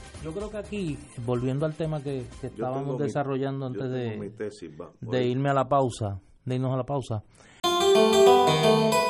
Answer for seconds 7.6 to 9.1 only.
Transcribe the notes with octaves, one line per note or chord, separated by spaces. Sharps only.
F4
G4
A3
G4
B3
D#3
A3
B4